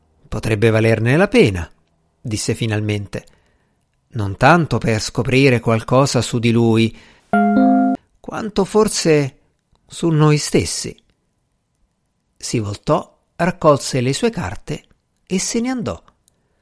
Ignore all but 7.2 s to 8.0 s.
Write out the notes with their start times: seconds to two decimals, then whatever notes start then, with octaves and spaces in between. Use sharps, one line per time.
7.33 G#3 F5
7.56 C4